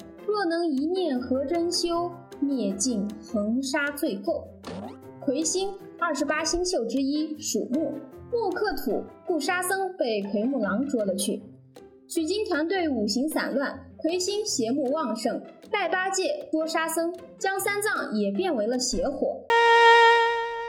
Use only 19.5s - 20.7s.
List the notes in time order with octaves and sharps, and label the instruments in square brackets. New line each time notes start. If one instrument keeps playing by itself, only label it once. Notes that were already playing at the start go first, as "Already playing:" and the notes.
Already playing: [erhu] A#4